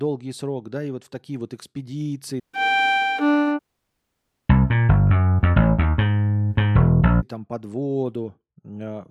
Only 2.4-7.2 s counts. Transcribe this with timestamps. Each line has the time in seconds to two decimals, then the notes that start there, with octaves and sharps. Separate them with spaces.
2.56 G5
3.21 D4
4.49 C2
4.70 A#2
4.89 G1
5.10 F#2
5.43 F2
5.56 A1
5.79 D#2
5.98 G#2
6.57 G#2
6.75 E1
7.03 A#1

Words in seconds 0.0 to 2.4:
долгий срок, да, и вот в такие вот экспедиции,